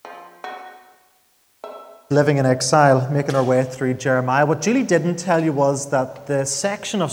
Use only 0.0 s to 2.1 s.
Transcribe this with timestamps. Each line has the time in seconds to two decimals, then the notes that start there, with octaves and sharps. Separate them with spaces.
0.05 F3
0.44 F#4
1.64 E5